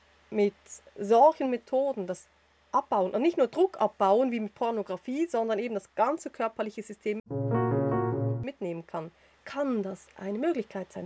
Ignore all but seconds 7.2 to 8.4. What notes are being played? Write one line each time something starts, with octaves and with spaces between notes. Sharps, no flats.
A#2 C#3
A#3 F#4
C#3
A#3 F#4
C#3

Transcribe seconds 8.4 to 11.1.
mitnehmen kann, kann das eine Möglichkeit sein.